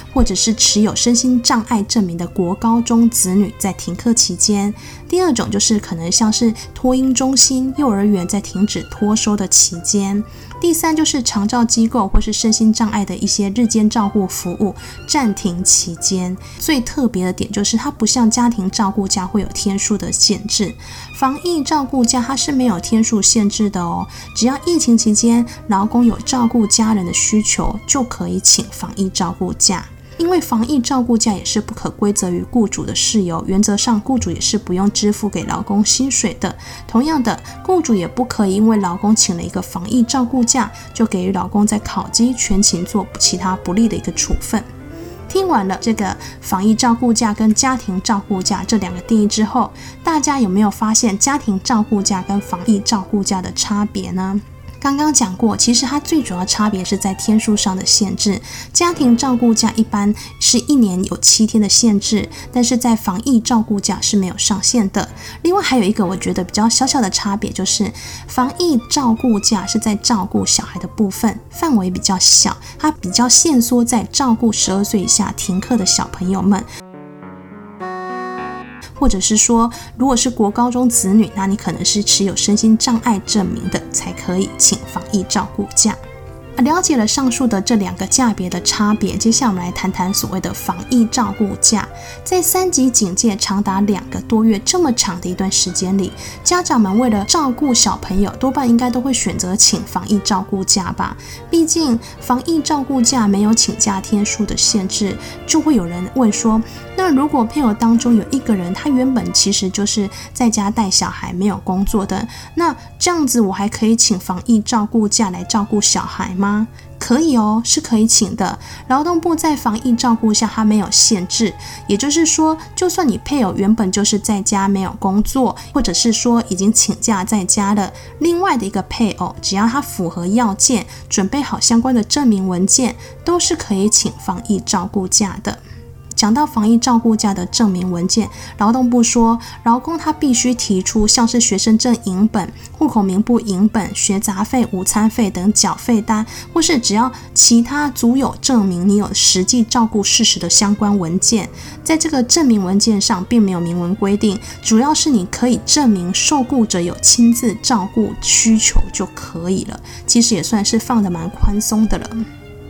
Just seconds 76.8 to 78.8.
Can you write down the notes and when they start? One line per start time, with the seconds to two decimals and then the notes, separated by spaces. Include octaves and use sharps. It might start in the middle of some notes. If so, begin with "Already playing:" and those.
Already playing: F#3
76.94 D3
77.22 F#2
77.51 G#3
77.80 F#3 F#4
78.09 B3
78.38 D2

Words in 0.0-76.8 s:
或者是持有身心障碍证明的国高中子女，在停课期间。第二种就是可能像是托婴中心、幼儿园在停止托收的期间。第三就是长照机构或是身心障碍的一些日间照顾服务暂停期间。最特别的点就是它不像家庭照顾假会有天数的限制，防疫照顾假它是没有天数限制的哦。只要疫情期间劳工有照顾家人的需求，就可以请防疫照顾假。因为防疫照顾假也是不可归责于雇主的事由，原则上雇主也是不用支付给劳工薪水的。同样的，雇主也不可以因为劳工请了一个防疫照顾假，就给予劳工在考绩、全勤做其他不利的一个处分。听完了这个防疫照顾假跟家庭照顾假这两个定义之后，大家有没有发现家庭照顾假跟防疫照顾假的差别呢？刚刚讲过，其实它最主要差别是在天数上的限制。家庭照顾假一般是一年有七天的限制，但是在防疫照顾假是没有上限的。另外还有一个我觉得比较小小的差别，就是防疫照顾假是在照顾小孩的部分范围比较小，它比较限缩在照顾十二岁以下停课的小朋友们，